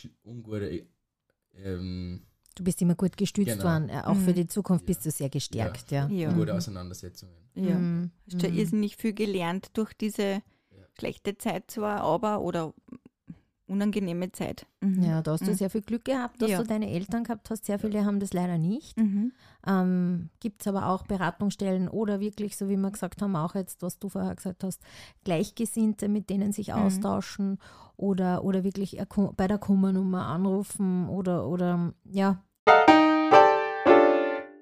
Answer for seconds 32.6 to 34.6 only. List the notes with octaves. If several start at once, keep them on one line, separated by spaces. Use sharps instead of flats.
A4 D#5 F5 F#5 A#5
D#4 G5
G4 A4 C5 D5 G5 A5
C#4 D4 F4 G4 A4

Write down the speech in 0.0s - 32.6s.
ungute. Ähm, du bist immer gut gestützt genau. worden. Auch mhm. für die Zukunft ja. bist du sehr gestärkt. Ja, ja. Gute Auseinandersetzungen. Ja. Mhm. Hast du mhm. irrsinnig viel gelernt durch diese schlechte Zeit zwar, aber oder unangenehme Zeit. Mhm. Ja, da hast du mhm. sehr viel Glück gehabt, dass ja. du deine Eltern gehabt hast. Sehr viele haben das leider nicht. Mhm. Ähm, Gibt es aber auch Beratungsstellen oder wirklich, so wie wir gesagt haben, auch jetzt, was du vorher gesagt hast, Gleichgesinnte, mit denen sich mhm. austauschen oder, oder wirklich bei der Kummernummer anrufen oder, oder ja,